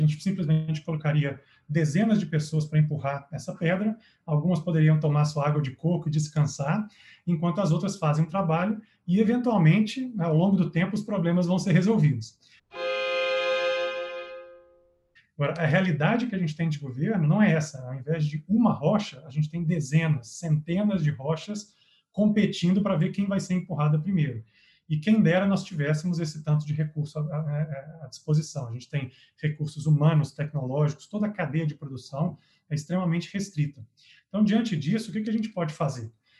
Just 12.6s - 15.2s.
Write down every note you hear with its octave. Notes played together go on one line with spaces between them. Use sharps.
F4 G#4 C5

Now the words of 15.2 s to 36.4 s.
Agora, a realidade que a gente tem de governo não é essa. Ao invés de uma rocha, a gente tem dezenas, centenas de rochas competindo para ver quem vai ser empurrada primeiro. E quem dera nós tivéssemos esse tanto de recurso à, à, à, disposição. A gente tem recursos humanos, tecnológicos, toda a cadeia de produção é extremamente restrita. Então, diante disso, o que, que a gente pode fazer?